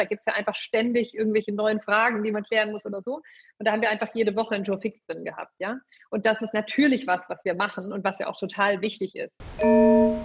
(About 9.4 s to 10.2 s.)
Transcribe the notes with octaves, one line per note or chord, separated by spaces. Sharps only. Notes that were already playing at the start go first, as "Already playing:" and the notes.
A#3 A4 D#5